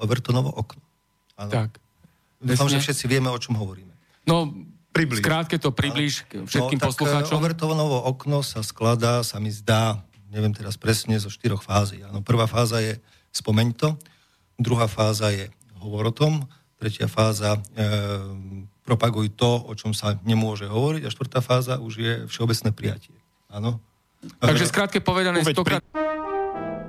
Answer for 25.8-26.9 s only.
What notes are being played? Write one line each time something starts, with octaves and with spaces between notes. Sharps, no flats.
D#4
G4
G#2 E3 A#3 E4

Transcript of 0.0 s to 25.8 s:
Overtonovo okno. Ano. Tak. Dúfam, že všetci vieme, o čom hovoríme. No, približ. skrátke to približ ano. všetkým no, poslucháčom. Tak, Overtonovo okno sa skladá, sa mi zdá, neviem teraz presne, zo štyroch fází. Ano, prvá fáza je spomeň to, druhá fáza je hovor o tom, tretia fáza e, propaguj to, o čom sa nemôže hovoriť a štvrtá fáza už je všeobecné prijatie. Áno. Takže skrátke povedané, Uveď stokrát